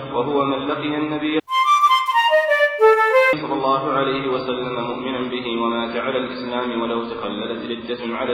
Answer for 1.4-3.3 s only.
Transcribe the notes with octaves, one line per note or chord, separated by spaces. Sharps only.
C6
D6
D6
C6
C6
A#5
D#5
D5
A4
A4
C5